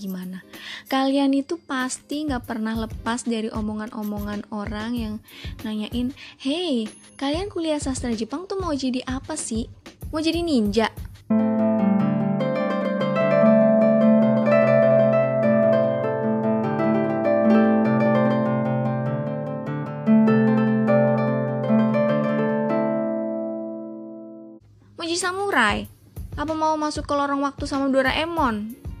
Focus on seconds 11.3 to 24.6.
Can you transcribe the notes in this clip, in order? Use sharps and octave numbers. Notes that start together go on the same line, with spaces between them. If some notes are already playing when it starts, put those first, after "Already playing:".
Already playing: A2 A3 A4 C5
C4
A2
G3
D3
G3
C4 C5
G3 D5
C5
C4 C5
D3 C5
D3 E5
D5
A3 D5
C4
D3 D5
A3 C5
C3 C5
C5
C3 D5
E5
C3
D5
C3 C5
D5
A3 C5
E5
C4
A2 D5
A2
C5
C4
C4 A4
A2
A2
D3 G4
E4
A3
G4
C4
G4
C4 D5
A3
G4 A4
C4
C3 D5
D5
C3
C5
C4
C5
C3
C3
C4
D3
C4
C4
D3
D3
A3
C3 A4
C4
A4
C4
C3 D5
C4
D5
C4
C4
A3 C5
C5
D3
D5
D3 C5
D5
D3
A4
D3
C4 E4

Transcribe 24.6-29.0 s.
Mau jadi samurai? Apa mau masuk ke lorong waktu sama Doraemon?